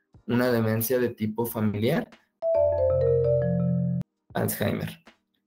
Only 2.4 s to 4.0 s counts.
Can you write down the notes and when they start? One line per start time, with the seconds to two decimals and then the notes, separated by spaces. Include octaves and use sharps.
2.42 E5
2.55 F2 D5
2.73 F2
2.78 C5
2.90 C3
3.01 A#4
3.07 C3
3.24 C3 D5
3.42 F3
3.59 C3